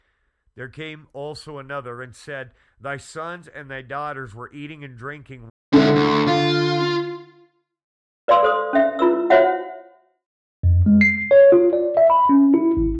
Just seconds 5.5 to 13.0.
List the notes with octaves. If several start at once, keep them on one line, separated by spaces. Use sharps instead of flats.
D3 G#3 E4
D2
F4
B4 D5 F5 C6 E6
A4 C5 D#6
C#4 E5
E4 F4 B4 E6
F#4 C5 C#5 E5 F#5
F2
G#3
C7
C#5
F4
D5
E5
B5
C#4
E4
G#1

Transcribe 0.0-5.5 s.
there came also another and said, Thy sons and thy daughters were eating and drinking